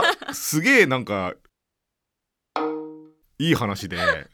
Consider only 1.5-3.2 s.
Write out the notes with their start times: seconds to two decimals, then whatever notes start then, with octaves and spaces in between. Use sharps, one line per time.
2.56 D#3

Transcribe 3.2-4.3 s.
いい話で